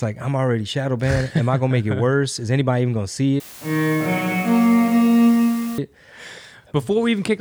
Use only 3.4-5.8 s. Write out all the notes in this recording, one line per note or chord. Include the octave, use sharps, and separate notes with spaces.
D#3
F#3
A#3
A#3